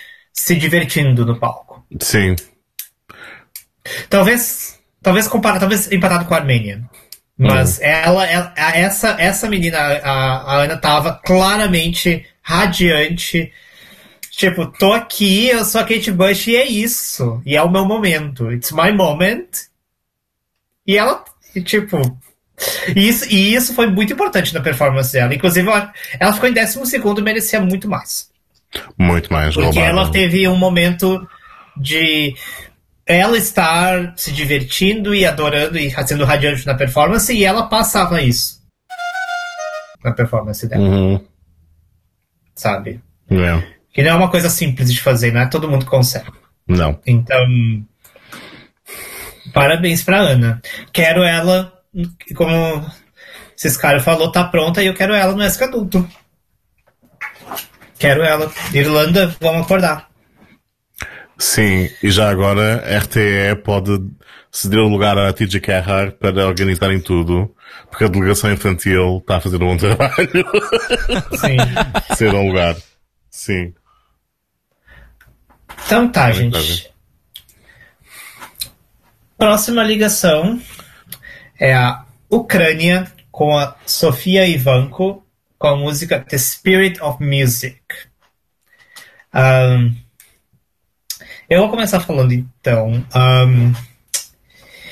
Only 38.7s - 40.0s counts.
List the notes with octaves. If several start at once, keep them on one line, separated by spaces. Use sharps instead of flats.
F#5
F5
F#5
F5
D#5
D#5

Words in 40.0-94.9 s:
na performance dela, Uhum. sabe? É. Que não é uma coisa simples de fazer, não é todo mundo consegue. Não. Então, parabéns pra Ana. Quero ela, como esse cara falou, tá pronta e eu quero ela no ESC adulto. Quero ela. Irlanda, vamos acordar. Sim, e já agora a RTE pode ceder o lugar à TJ Carrar para organizarem tudo, porque a delegação infantil está a fazer um bom trabalho. Sim. Ceder um lugar. Sim. Então tá, bem. gente. Próxima ligação é a Ucrânia com a Sofia Ivanko com a música The Spirit of Music. Ahn, eu vou começar falando então. Um,